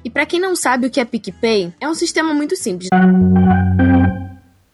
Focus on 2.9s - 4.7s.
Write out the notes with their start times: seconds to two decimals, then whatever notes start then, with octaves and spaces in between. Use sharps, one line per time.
2.92 F#3 F#5
3.21 F#2
3.36 G5
3.44 F#5
3.50 F#2 G5
3.79 C4 G5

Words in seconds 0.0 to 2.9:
E pra quem não sabe o que é PicPay, é um sistema muito simples.